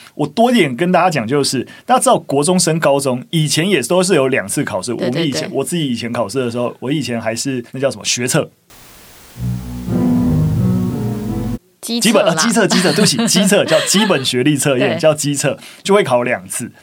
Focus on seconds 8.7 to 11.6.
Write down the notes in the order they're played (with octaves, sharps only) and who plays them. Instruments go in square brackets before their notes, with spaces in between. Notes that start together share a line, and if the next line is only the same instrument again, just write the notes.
[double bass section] B1
A2 D#3 F3 G3 G#3 B3
G#1 E2 D#3
B2 F#3
A#1 A#2 D3 G#3 A#3
G1 A#2 E3 A3 B3